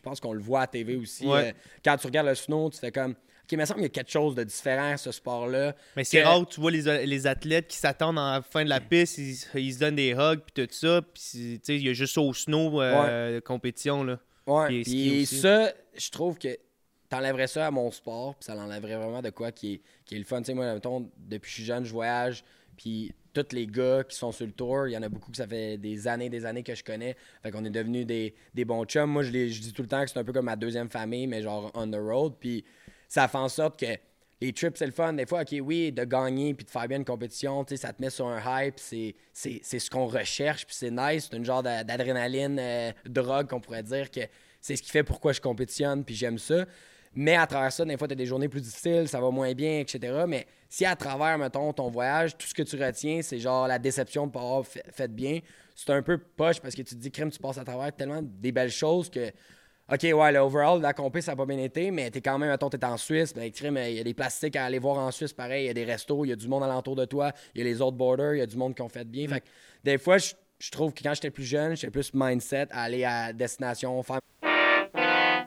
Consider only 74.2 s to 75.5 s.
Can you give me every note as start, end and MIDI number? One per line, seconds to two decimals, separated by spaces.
74.44 74.78 40
74.44 74.78 46
74.44 74.78 55
74.44 74.78 63
74.44 74.78 65
74.44 74.78 74
74.96 75.35 51
74.96 75.35 53
74.96 75.35 59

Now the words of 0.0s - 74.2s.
pense qu'on le voit à TV aussi. Ouais. Euh, quand tu regardes le snow, tu fais comme, OK, mais il me semble qu'il y a quelque chose de différent à ce sport-là. Mais c'est Que- rare, tu vois les, les athlètes qui s'attendent à la fin de la piste, ils, ils se donnent des hugs puis tout ça, puis tu sais, il y a juste au snow euh, compétition là. Ouais, Puis ça, je trouve que t'enlèverais ça à mon sport, puis ça l'enlèverait vraiment de quoi qui est, qui est le fun. Tu sais, moi, depuis que je suis jeune, je voyage, puis tous les gars qui sont sur le tour, il y en a beaucoup que ça fait des années, des années que je connais. Fait qu'on est devenus des, des bons chums. Moi, je, les- je dis tout le temps que c'est un peu comme ma deuxième famille, mais genre on the road. Puis ça fait en sorte que les trips, c'est le fun. Des fois, OK, oui, de gagner puis de faire bien une compétition, ça te met sur un hype. C'est, c'est, c'est ce qu'on recherche, puis c'est nice. C'est une genre d'a- d'adrénaline, euh, drogue qu'on pourrait dire que c'est ce qui fait pourquoi je compétitionne, puis j'aime ça. Mais à travers ça, des fois, tu as des journées plus difficiles, ça va moins bien, etc. Mais si à travers, mettons, ton voyage, tout ce que tu retiens, c'est genre la déception de ne pas avoir fait, fait bien, c'est un peu poche parce que tu te dis, crème, tu passes à travers tellement des belles choses que. OK, ouais, le overall, la compé, ça n'a pas bien été, mais t'es quand même, mettons, t'es en Suisse, ben, crème, il y a des plastiques à aller voir en Suisse, pareil, il y a des restos, il y a du monde alentour de toi, il y a les autres borders, il y a du monde qui ont fait bien. Fait que des fois, je, je trouve que quand j'étais plus jeune, j'étais plus mindset à aller à destination, faire